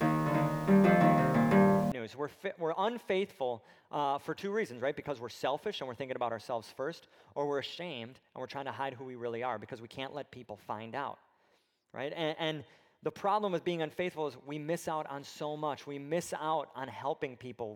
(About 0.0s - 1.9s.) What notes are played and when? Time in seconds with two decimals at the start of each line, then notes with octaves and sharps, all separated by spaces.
0.01 D#2 D#3
0.26 D3
0.34 D#2 D#3
0.67 G2 G3
0.84 F2 F3
1.01 D#2 D#3
1.18 C3
1.34 A#2
1.51 G2